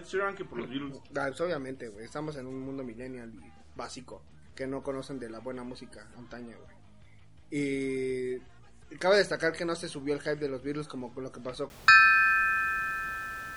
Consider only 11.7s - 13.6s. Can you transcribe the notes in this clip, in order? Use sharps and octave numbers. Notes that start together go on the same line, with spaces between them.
E6 G6 A6 D#7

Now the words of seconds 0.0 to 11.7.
Sheeran que por los Beatles. Ah, pues, obviamente, güey, estamos en un mundo millennial y básico, que no conocen de la buena música antaña, güey. Y cabe destacar que no se subió el hype de los Beatles como con lo que pasó